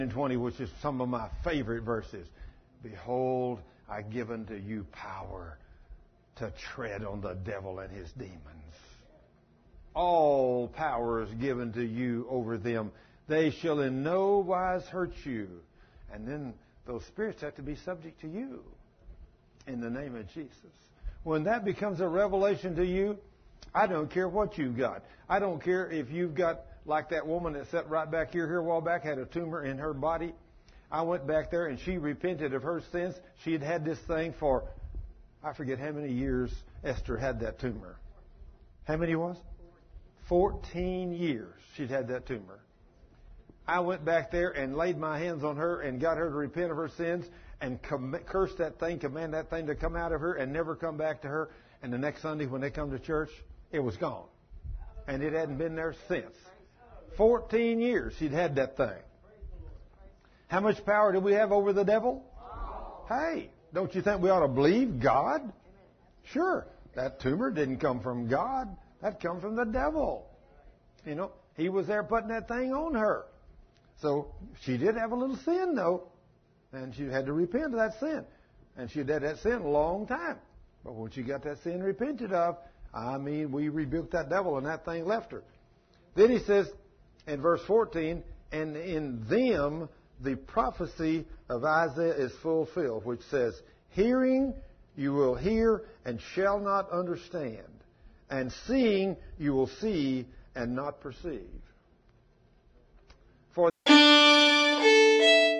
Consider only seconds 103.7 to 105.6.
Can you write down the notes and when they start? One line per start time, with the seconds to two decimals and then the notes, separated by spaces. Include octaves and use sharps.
103.86 D4 D5
104.80 A4
105.21 E5